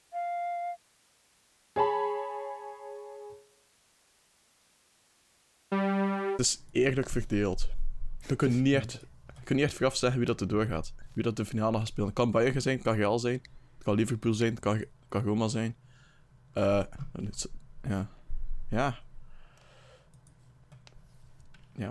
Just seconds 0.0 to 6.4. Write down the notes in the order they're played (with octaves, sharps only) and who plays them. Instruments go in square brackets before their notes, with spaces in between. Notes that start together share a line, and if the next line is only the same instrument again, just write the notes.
[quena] F5
[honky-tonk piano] G#4 C#5 A5 B5
[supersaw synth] G3